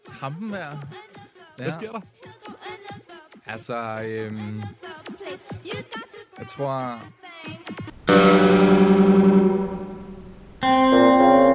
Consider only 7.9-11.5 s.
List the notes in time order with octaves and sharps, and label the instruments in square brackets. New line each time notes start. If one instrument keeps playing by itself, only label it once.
[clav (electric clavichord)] G2 [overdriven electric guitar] F#3 G3
[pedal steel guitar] C4
[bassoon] A#2
C#3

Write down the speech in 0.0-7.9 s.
Hampenberg. Ja. Hvad sker der? Altså, øhm, jeg tror,